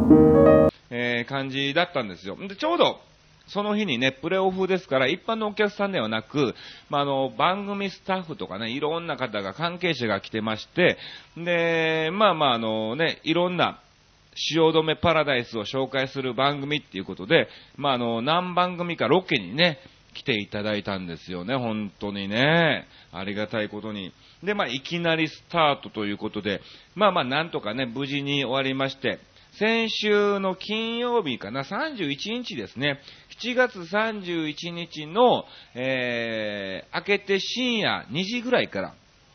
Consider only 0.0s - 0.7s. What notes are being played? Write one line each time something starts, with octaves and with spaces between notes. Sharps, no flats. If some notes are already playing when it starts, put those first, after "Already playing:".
Already playing: F1 D#2 A#3
D#3
C#5
D#5